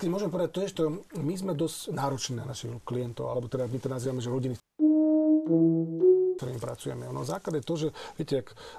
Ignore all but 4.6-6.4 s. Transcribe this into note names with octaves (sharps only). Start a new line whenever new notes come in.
D#4
E3
F#4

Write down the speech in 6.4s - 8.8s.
ktorými pracujeme. Ono základ je to, že, viete, ak